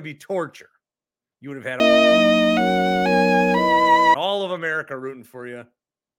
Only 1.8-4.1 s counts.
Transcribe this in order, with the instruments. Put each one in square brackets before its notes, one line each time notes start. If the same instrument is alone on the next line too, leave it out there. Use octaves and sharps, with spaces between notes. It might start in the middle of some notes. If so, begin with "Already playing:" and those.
Already playing: [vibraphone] A#3 C#4 E4 A#4 E5 [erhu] D#5
[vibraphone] F#3 A#3 D#4
[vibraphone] F#3 C#4 F#4 A#4 C#5 [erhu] F#5
[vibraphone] F#3 B3 D#4 A#4 C#5 [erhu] G#5
[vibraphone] E4 B4 D#5 [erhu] B5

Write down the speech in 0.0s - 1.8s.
be torture. You would have had